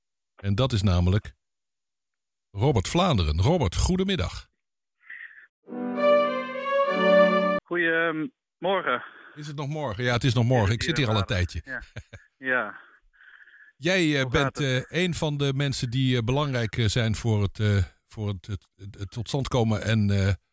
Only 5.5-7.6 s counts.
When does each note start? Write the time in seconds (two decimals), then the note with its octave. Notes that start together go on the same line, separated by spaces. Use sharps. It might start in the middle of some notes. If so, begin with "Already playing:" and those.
5.68 D#3 G3 B3
5.98 D5
6.28 C5
6.57 C#5
6.87 F#3 A3 D4 D5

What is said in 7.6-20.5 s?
Goedemorgen. Is het nog morgen? Ja, het is nog morgen. Ik zit hier al een tijdje. Ja. ja. Jij eh, bent eh, een van de mensen die eh, belangrijk zijn voor het, voor het, het, tot stand komen en,